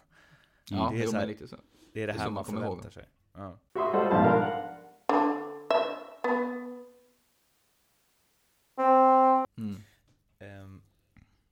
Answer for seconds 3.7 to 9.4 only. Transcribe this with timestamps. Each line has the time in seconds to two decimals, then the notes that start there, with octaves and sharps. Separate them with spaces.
3.75 F#4 E5 C6 D#6
3.93 G3 F4 A4 C5 D#5 F#5
4.11 B1 G#2 F3 G3 A5 C6
4.23 D4 A#4 F5 A5
4.42 F#5
5.09 D3
5.70 E5
6.24 B3
8.79 C4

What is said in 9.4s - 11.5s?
Mm. Ehm,